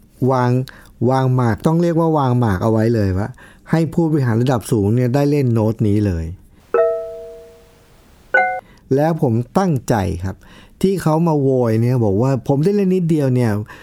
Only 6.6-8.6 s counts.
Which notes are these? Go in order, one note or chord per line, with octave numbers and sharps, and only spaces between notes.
A#4 E5
C5 F#5